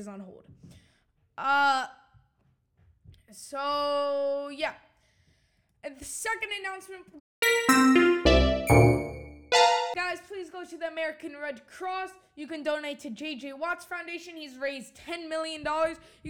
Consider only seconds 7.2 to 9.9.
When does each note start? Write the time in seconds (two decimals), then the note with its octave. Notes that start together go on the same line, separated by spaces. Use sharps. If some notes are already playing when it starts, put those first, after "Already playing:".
7.42 A#4 B6
7.69 C4 E6 A#6 E7
7.96 F4
8.25 C2 D5 E5
8.67 D2 A#2 C#7 D7
9.52 B4 F5 A5 A#5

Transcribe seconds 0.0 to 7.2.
is on hold. Uh. So yeah. And the second announcement,